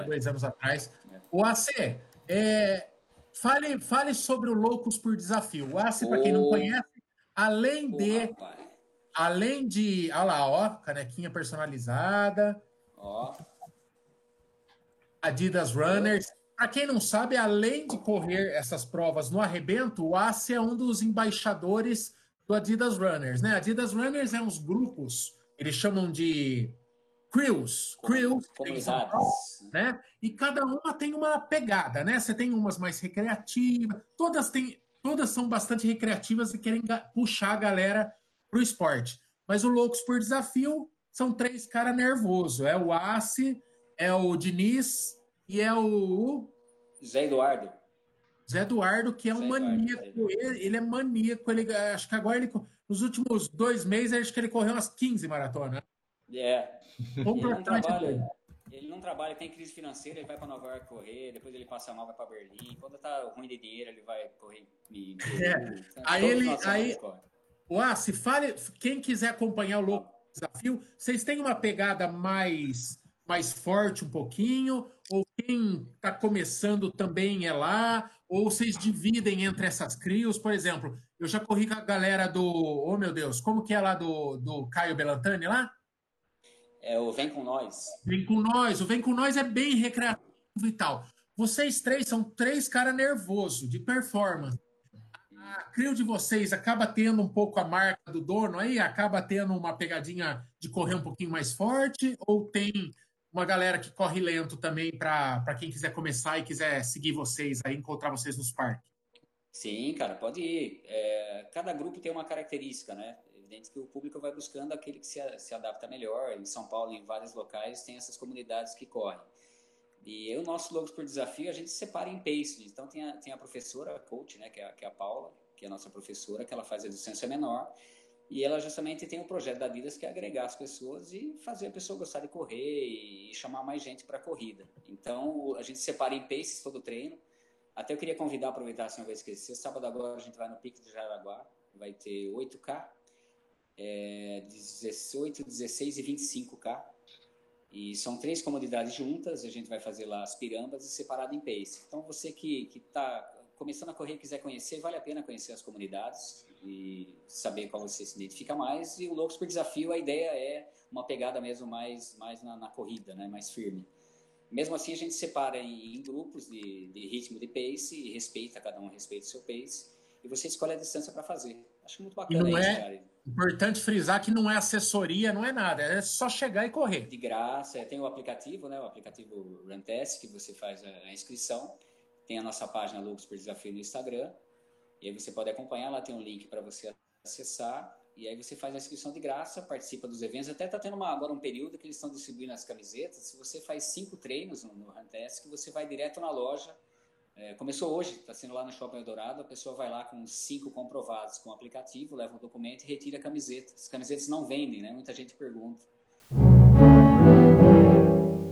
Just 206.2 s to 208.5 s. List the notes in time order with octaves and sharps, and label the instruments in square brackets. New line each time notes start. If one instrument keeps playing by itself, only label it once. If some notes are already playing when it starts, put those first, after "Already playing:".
[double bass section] C#2 B2 F#3
D2 D3 A3 C#4
G2 E3 B3
F#2 E3 G3 C#4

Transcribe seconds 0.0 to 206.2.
dois anos atrás. O AC, é, fale, fale sobre o Loucos por Desafio. O AC, para quem não conhece, além de. Além de. Olha lá, ó, canequinha personalizada. Ó. Adidas Runners. Para quem não sabe, além de correr essas provas no arrebento, o ACE é um dos embaixadores do Adidas Runners, né? Adidas Runners é uns grupos, eles chamam de crews, crews, né? E cada uma tem uma pegada, né? Você tem umas mais recreativas, todas têm, todas são bastante recreativas e querem puxar a galera pro esporte. Mas o Loucos por Desafio são três caras nervosos. É o Ace, é o Diniz e é o. Zé Eduardo. Zé Eduardo, que é Zé um maníaco. Eduardo. Ele, ele, é maníaco. Ele, acho que agora, ele, nos últimos dois meses, acho que ele correu umas 15 maratonas. É. Completamente doido. ele não trabalha, tem crise financeira, ele vai para Nova York correr, depois ele passa mal, vai para Berlim. Quando tá ruim de dinheiro, ele vai correr. Me, é. Então, aí ele. Aí, ah, se fale, quem quiser acompanhar o Louco Desafio, vocês têm uma pegada mais mais forte um pouquinho, ou quem está começando também é lá, ou vocês dividem entre essas crios, por exemplo, eu já corri com a galera do, oh meu Deus, como que é lá do, do Caio Belantani lá? É o Vem Com Nós. Vem Com Nós, o Vem Com Nós é bem recreativo e tal. Vocês três são três caras nervosos, de performance. A crio de vocês acaba tendo um pouco a marca do dono aí? Acaba tendo uma pegadinha de correr um pouquinho mais forte? Ou tem uma galera que corre lento também para quem quiser começar e quiser seguir vocês aí, encontrar vocês nos parques? Sim, cara, pode ir. É, cada grupo tem uma característica, né? Evidente que o público vai buscando aquele que se, se adapta melhor. Em São Paulo, em vários locais, tem essas comunidades que correm. E o nosso Logos por Desafio, a gente separa em pace. Então, tem a, tem a professora, a coach, né, que é, que é a Paula, que é a nossa professora, que ela faz a distância menor. E ela justamente tem um projeto da Adidas que é agregar as pessoas e fazer a pessoa gostar de correr e chamar mais gente para a corrida. Então, a gente separa em paces todo o treino. Até eu queria convidar, aproveitar se não vou esquecer, sábado agora a gente vai no Pique de Jaraguá, vai ter 8K, é, 18, 16 e 25K. E são três comunidades juntas, a gente vai fazer lá as pirambas e separado em pace. Então, você que está começando a correr e quiser conhecer, vale a pena conhecer as comunidades e saber qual você se identifica mais. E o Loucos por Desafio, a ideia é uma pegada mesmo mais, mais na, na corrida, né? mais firme. Mesmo assim, a gente separa em, em grupos de, de, ritmo de pace e respeita, cada um respeita o seu pace. E você escolhe a distância para fazer. Acho muito bacana e não isso, é cara. Importante frisar que não é assessoria, não é nada, é só chegar e correr. De graça, tem o aplicativo, né? O aplicativo Runtest, que você faz a inscrição tem a nossa página Loucos por Desafio no Instagram. E aí você pode acompanhar, lá tem um link para você acessar. E aí você faz a inscrição de graça, participa dos eventos. Até está tendo uma, agora um período que eles estão distribuindo as camisetas. Se você faz cinco treinos no, no Runtask, você vai direto na loja. É, começou hoje, está sendo lá no Shopping Eldorado. A pessoa vai lá com cinco comprovados com o aplicativo, leva o documento e retira a camiseta. As camisetas não vendem, né? Muita gente pergunta.